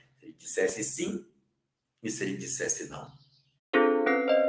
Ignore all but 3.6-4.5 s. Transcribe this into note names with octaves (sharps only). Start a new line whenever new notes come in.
C4 D4 F4 G#4 A4 C5
C4 C#4 B4 F#6 C7
C5 D5 D#5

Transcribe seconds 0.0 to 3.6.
Se ele dissesse sim, e se ele dissesse não.